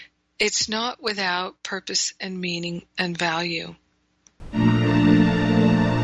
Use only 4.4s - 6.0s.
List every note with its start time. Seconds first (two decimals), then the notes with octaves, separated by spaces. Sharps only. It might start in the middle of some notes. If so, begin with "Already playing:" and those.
4.50 A#2 F3 A3 D4 A#5
4.83 A5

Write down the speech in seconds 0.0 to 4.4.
it's not without purpose and meaning and value.